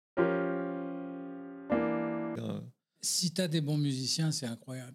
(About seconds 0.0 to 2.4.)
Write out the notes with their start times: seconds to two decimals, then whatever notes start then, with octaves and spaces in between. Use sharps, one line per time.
0.17 F3 C#4 G4 A#4
1.70 E3 A#3 D4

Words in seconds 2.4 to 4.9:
Hein. Si tu as des bons musiciens, c'est incroyable.